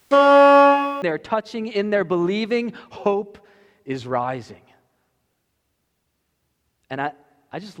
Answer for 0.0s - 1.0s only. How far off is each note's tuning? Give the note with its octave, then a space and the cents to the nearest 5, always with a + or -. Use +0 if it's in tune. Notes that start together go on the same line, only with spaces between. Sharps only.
C#4 +25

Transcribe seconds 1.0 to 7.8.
their touching, in their believing, hope is rising. And I, I just